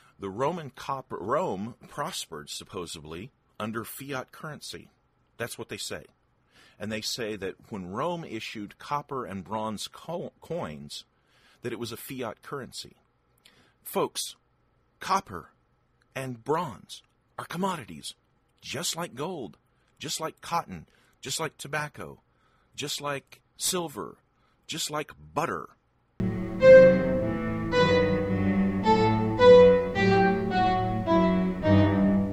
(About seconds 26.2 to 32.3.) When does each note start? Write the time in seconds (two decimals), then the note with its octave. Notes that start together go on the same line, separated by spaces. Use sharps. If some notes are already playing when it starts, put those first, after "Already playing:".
Already playing: A2 F#3
26.61 E2 C3 D#3 F#3 C5
27.18 A2 E3
27.72 G2 D#3 F#3 B4
28.28 G2 F#3
28.84 A2 F#3 A4
29.39 F#2 F#3 B4
29.95 A2 F#3 G4
30.50 A2 F#3 F#4
31.07 F#2 F#3 E4
31.62 G2 E3 D#4